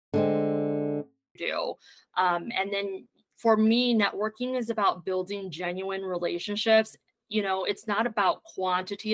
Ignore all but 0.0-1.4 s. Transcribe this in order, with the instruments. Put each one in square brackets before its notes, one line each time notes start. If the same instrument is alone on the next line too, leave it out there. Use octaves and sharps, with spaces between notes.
[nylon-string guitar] D3 G#3 C4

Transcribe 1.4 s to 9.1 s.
do. Um, and then for me, networking is about building genuine relationships. You know it's not about quantity